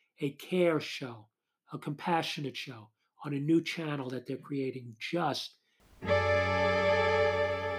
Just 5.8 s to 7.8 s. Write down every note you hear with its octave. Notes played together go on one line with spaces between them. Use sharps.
F#2 G#4 A4 D5